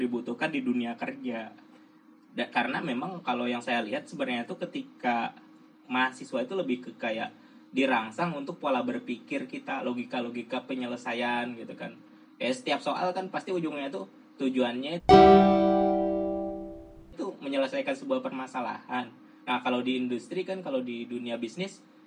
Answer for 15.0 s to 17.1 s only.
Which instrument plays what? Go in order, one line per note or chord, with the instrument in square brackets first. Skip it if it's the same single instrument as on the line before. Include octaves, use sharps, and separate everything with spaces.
[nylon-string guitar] G3 E4 G4 F#5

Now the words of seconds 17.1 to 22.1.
itu menyelesaikan sebuah permasalahan nah kalau di industri kan kalau di dunia bisnis